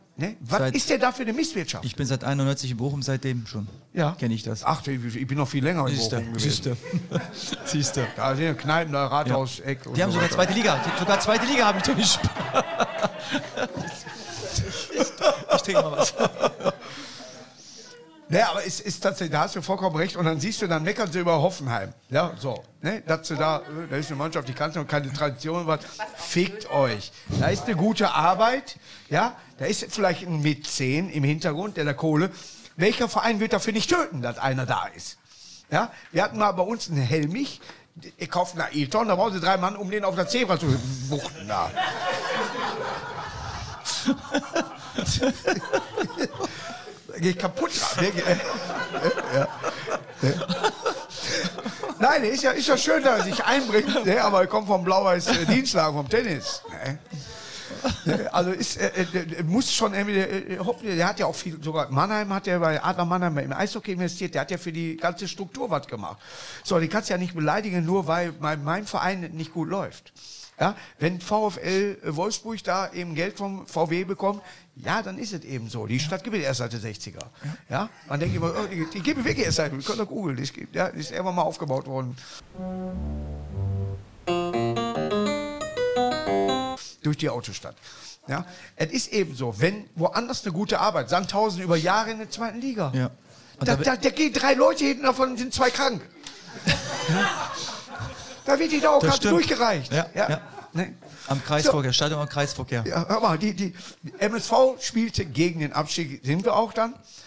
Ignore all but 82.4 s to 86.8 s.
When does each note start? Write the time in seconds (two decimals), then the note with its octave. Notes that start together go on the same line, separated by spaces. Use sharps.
82.55 F#3
82.98 D2
83.48 G2
84.28 F3
84.54 A#2
84.76 A#3
84.95 D#2
85.11 G#3
85.26 D4
85.61 D#5
85.77 B4
85.96 B3
86.11 D#4
86.27 G2
86.49 C4